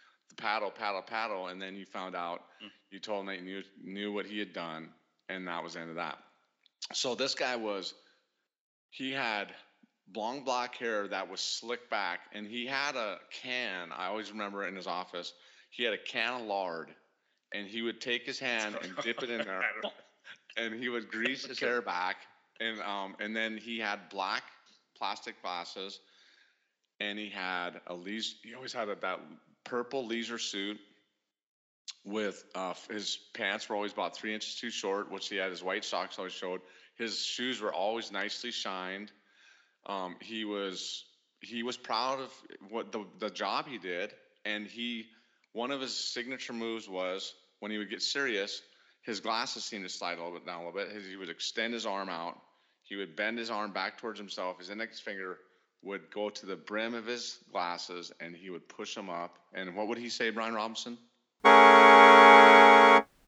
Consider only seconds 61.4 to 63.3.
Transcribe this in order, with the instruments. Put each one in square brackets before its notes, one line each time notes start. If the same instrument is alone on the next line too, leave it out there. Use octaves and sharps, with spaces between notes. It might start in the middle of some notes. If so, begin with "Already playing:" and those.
[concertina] A3 C#4 G#4 A#4 F#5 C#6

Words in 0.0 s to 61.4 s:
the paddle, paddle, paddle, and then you found out, mm. you told him that you knew, knew what he had done, and that was the end of that. So this guy was, he had long black hair that was slicked back, and he had a can, I always remember in his office he had a can of lard, and he would take his hand and dip it in there, and he would grease his hair back, and um, and then he had black plastic glasses, and he had a leisure. He always had a, that purple leisure suit with uh, his pants were always about three inches too short, which he had his white socks always showed. His shoes were always nicely shined. Um, he was he was proud of what the the job he did, and he one of his signature moves was when he would get serious, his glasses seemed to slide a little bit down a little bit. He would extend his arm out. He would bend his arm back towards himself. His index finger would go to the brim of his glasses and he would push them up. And what would he say, Brian Robinson?